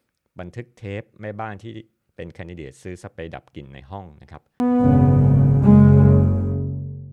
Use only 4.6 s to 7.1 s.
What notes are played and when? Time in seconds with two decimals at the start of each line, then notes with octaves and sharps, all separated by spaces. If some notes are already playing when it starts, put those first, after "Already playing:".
Already playing: B3
4.79 G#1 F#2 C#3
5.63 F#1 F#2 C#3 G#3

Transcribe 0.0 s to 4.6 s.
บันทึกเทปแม่บ้านที่เป็นคนดิเดตซื้อสเปรย์ดับกลิ่นในห้องนะครับ